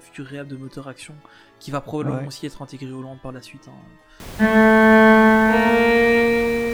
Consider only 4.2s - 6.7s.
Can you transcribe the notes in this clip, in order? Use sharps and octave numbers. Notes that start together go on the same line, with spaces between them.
A3
A#3